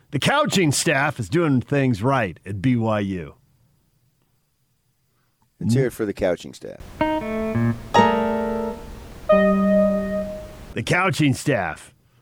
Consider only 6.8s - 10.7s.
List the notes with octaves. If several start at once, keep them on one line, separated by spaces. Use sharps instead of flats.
D#4
A3
A#2
A3 G#4 A#4 D5 A#5
G3 D#5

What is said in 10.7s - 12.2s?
The couching staff.